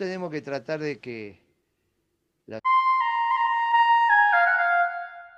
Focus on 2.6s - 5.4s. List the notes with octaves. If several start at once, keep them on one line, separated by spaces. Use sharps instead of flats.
C6
A#5
C6
A#5
A#5
G#5
F5
F#5
F5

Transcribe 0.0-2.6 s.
tenemos que tratar de que la